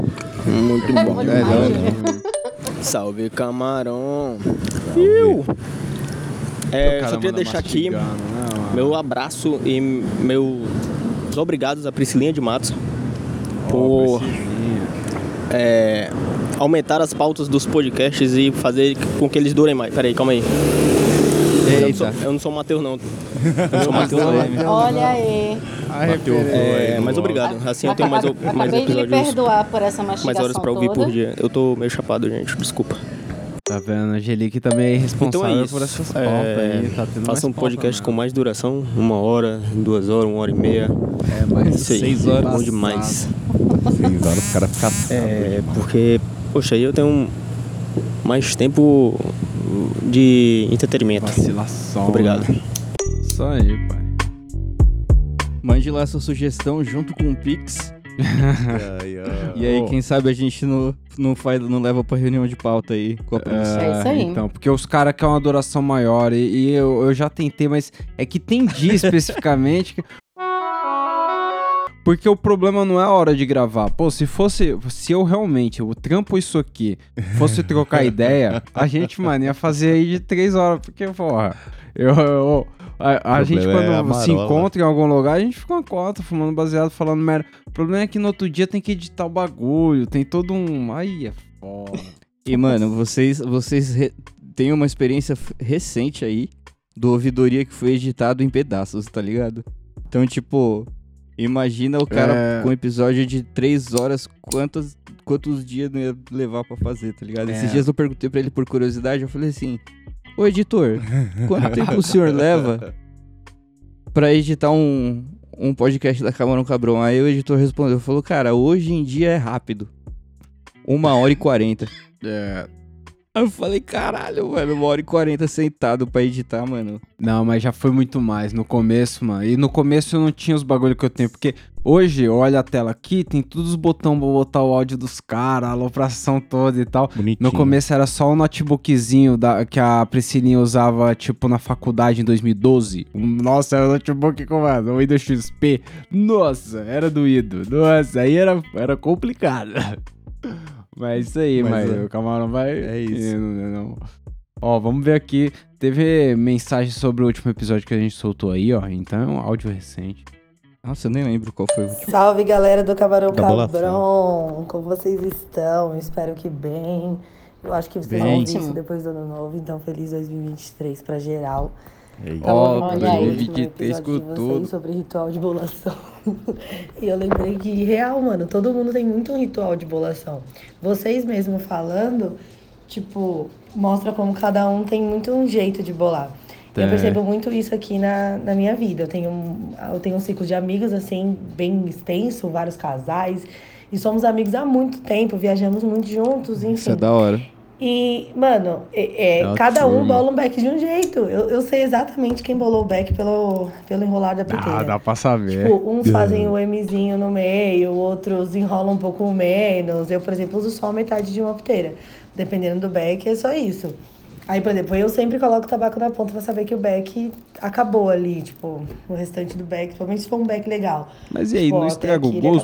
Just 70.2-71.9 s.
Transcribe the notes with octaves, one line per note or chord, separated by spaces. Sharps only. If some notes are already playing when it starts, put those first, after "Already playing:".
F#4
E4
E4
C#4
E4
F#4
C#5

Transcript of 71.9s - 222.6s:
porque o problema não é a hora de gravar. Pô, se fosse, se eu realmente, eu trampo isso aqui, fosse trocar ideia, a gente, mano, ia fazer aí de três horas, porque, porra, eu, eu- a, a gente quando é se encontra em algum lugar, a gente fica uma cota, fumando baseado, falando merda. O problema é que no outro dia tem que editar o bagulho, tem todo um... Aí é foda. E, mano, vocês, vocês re- têm uma experiência recente aí do Ouvidoria que foi editado em pedaços, tá ligado? Então, tipo, imagina o cara É. com um episódio de três horas, quantos, quantos dias não ia levar pra fazer, tá ligado? É. Esses dias eu perguntei pra ele por curiosidade, eu falei assim, ô editor, quanto tempo o senhor leva pra editar um, um podcast da Camarão Cabrão? Aí o editor respondeu, falou, cara, hoje em dia é rápido. Uma hora e quarenta. É, eu falei, caralho, mano, uma hora e quarenta sentado pra editar, mano. Não, mas já foi muito mais no começo, mano. E no começo eu não tinha os bagulho que eu tenho. Porque hoje, olha a tela aqui, tem todos os botões pra botar o áudio dos caras, a alopração toda e tal. Bonitinho. No começo era só o notebookzinho da, que a Priscilinha usava, tipo, na faculdade em 2012. Um- Nossa, era o notebook com mano, o Windows XP. Nossa, era doído. Nossa, aí era, era complicado. Mas isso aí, Mas mas, é. o camarão vai. É isso. Não, não, não. Ó, vamos ver aqui. Teve mensagem sobre o último episódio que a gente soltou aí, ó. Então é um áudio recente. Nossa, eu nem lembro qual foi o último. Salve galera do Camarão. Cabrão, como vocês estão? Espero que bem. Eu acho que vocês Bem. vão ouvir isso depois do ano novo, então feliz 2023 pra geral. Ó, Tava ouvindo olha aí. o último 2023 episódio com de tudo. vocês sobre ritual de bolação. e eu lembrei que, real, mano, todo mundo tem muito um ritual de bolação. Vocês mesmo falando, tipo, mostra como cada um tem muito um jeito de bolar. Eu É. percebo muito isso aqui na, na minha vida. Eu tenho, eu tenho um ciclo de amigos, assim, bem extenso, vários casais. E somos amigos há muito tempo, viajamos muito juntos, enfim. Isso é da hora. E, mano, é, é, É cada um bola um back de um jeito. Eu, eu sei exatamente quem bolou o back pelo, pelo enrolar da piteira. Ah, dá pra saber. Tipo, uns fazem o Mzinho no meio, outros enrolam um pouco menos. Eu, por exemplo, uso só metade de uma piteira. Dependendo do back, é só isso. Aí, por exemplo, eu sempre coloco o tabaco na ponta pra saber que o back acabou ali, tipo, o restante do back, principalmente se for um back legal. Mas e aí, Tipo, não ó, estraga o gosto?